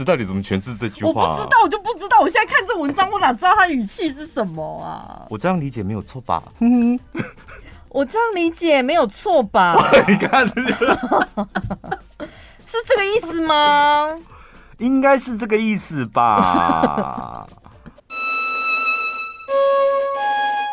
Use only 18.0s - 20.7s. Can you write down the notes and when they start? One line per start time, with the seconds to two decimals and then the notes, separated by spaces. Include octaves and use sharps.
18.14 E6
19.51 C#5
20.17 G#5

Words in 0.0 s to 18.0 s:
到底怎么诠释这句话？我不知道，我就不知道。我现在看这文章，我哪知道他语气是什么啊？我这样理解没有错吧？嗯，我这样理解没有错吧？你看，是这个意思吗？应该是这个意思吧。